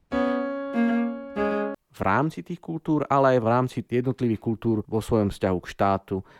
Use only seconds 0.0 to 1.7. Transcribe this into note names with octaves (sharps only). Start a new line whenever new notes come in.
B3 C#4
A#3
G#3 C#4